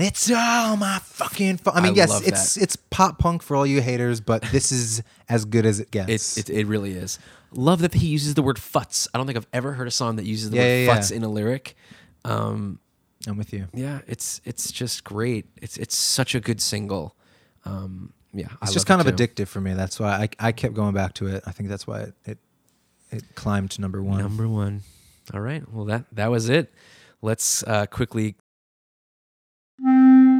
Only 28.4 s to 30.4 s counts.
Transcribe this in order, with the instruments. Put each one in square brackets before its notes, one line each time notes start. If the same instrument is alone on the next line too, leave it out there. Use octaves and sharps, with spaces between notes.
[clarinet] C4